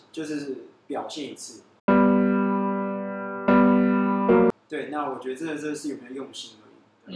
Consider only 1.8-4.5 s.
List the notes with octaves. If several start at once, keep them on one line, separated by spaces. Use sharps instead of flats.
G3 B3
G3 B3
F#3 A#3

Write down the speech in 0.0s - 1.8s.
就是表现一次。